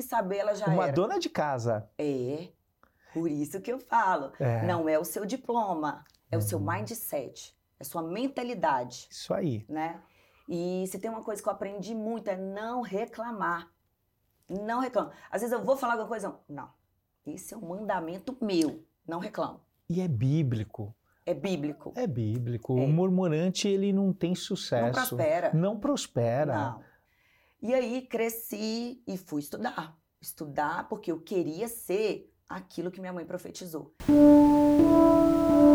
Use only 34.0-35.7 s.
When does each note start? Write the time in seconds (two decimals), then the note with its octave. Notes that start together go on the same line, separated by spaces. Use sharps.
34.09 D4
34.79 E4
35.49 D4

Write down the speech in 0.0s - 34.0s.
saber ela já uma era. Uma dona de casa. É. Por isso que eu falo, é. não é o seu diploma, é uhum. o seu uhum. mindset é sua mentalidade. Isso aí. Né? E se tem uma coisa que eu aprendi muito é não reclamar. Não reclamo. Às vezes eu vou falar alguma coisa, não. Esse é um mandamento meu. Não reclamo. E é bíblico. É bíblico. É bíblico. É. O murmurante, ele não tem sucesso. Não prospera. Não prospera. Não. E aí cresci e fui estudar. Estudar porque eu queria ser aquilo que minha mãe profetizou.